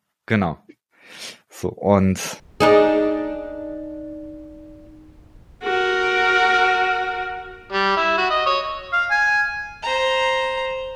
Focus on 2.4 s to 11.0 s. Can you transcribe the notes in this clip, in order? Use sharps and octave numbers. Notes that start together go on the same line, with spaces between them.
D4 D#4 G#4
F#4 A#4
G3
E4
F#4
D#5
C#5
F5
G#5
C5 A#5